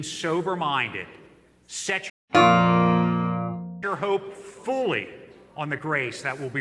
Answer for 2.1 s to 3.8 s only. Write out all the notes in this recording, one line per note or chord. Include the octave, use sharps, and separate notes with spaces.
F2 A#2 F3 A#3 F4